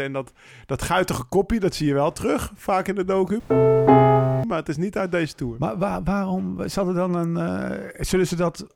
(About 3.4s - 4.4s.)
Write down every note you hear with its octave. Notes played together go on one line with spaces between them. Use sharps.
C3 A4
C3 G#4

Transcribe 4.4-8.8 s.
Maar het is niet uit deze tour. Maar waar- waarom zal er dan een... eh, zullen ze dat...